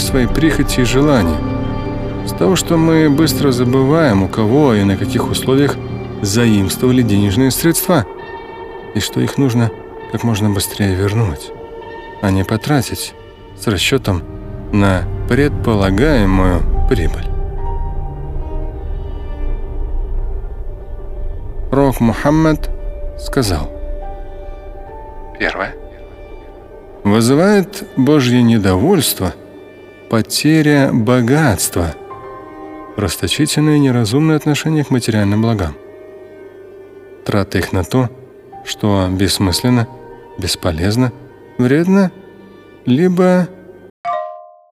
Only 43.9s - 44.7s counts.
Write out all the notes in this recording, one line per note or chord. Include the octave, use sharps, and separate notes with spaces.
D#5 F5 C6 D6